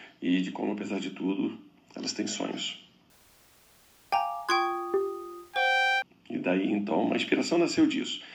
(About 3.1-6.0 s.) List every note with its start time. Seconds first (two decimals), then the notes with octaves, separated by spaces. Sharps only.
4.12 F5 G5 G#5 A#5 D6
4.49 F4 G5 C6 C#6 D#6 F#6 G#6
4.94 G4
5.56 C5 F#5 G5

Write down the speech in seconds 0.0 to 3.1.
e de como, apesar de tudo, elas têm sonhos.